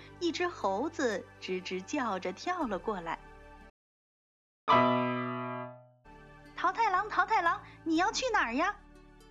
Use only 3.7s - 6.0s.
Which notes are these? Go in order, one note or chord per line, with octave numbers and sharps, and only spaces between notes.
B2 E5 B5 D6 D#6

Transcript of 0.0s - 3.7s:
一只猴子吱吱叫着跳了过来。